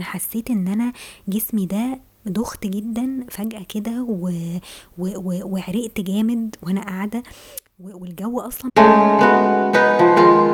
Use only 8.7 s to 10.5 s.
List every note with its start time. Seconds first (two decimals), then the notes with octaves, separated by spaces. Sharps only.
8.76 G#3 A3 C#4 D#4
9.19 G#3 B3 F#4
9.73 B3 C#4 D#4 B4
9.99 F3
10.16 D#3 G#3 F4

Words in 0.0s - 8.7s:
أنا حسيت إن أنا جسمي ده دخت جدا فجأة كده وعرقت جامد وأنا قاعدة والجو أصلا